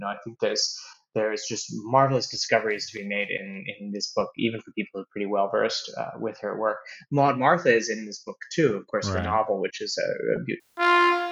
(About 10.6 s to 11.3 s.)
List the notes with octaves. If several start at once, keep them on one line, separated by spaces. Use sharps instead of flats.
F4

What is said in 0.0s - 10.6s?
know I think there's there's just marvelous discoveries to be made in in this book, even for people who are pretty well versed uh, with her work. Maud Martha is in this book too, of course, right. the novel, which is a, a